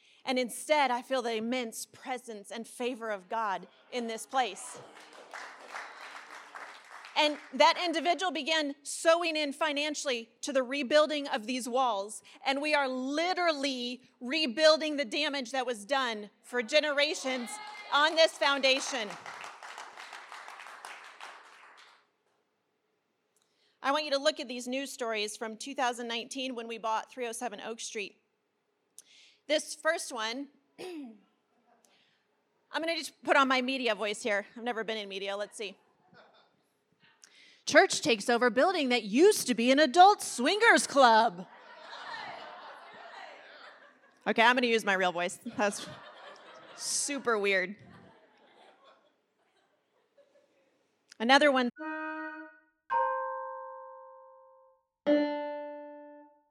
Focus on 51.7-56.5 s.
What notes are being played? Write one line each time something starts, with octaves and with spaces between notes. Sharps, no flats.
D#4 F#6
C5 A5 A#5 C6 G6
D4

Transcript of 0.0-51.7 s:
And instead, I feel the immense presence and favor of God in this place. And that individual began sowing in financially to the rebuilding of these walls. And we are literally rebuilding the damage that was done for generations on this foundation. I want you to look at these news stories from 2019 when we bought 307 Oak Street. This first one, I'm going to just put on my media voice here. I've never been in media. Let's see. Church takes over building that used to be an adult swingers club. Okay, I'm going to use my real voice. That's super weird. Another one